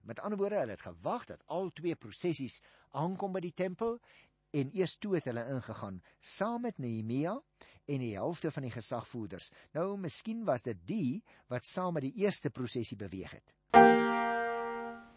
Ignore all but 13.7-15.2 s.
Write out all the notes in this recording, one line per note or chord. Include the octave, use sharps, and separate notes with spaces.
A#3 G4 G5